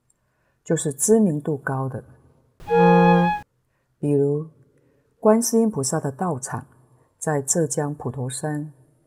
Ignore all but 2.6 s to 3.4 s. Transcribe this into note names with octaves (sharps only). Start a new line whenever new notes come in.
F3 A#4 G#5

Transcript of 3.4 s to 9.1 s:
比如，观世音菩萨的道场在浙江普陀山，